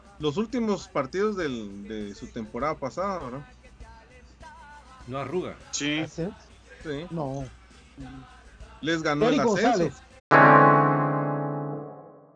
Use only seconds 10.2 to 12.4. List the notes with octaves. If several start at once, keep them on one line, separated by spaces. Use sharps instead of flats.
D3 E3 G#3 C4 C#4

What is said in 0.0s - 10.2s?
los últimos partidos del, de su temporada pasada, ¿verdad? No arruga. Sí. ¿Sí? Sí. No. Les ganó Eric el ascenso. González.